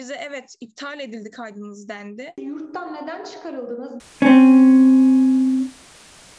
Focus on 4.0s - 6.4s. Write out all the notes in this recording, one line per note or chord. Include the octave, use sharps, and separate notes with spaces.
C4 C#4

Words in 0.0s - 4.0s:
bize evet iptal edildi kaydınız dendi. Yurttan neden çıkarıldınız?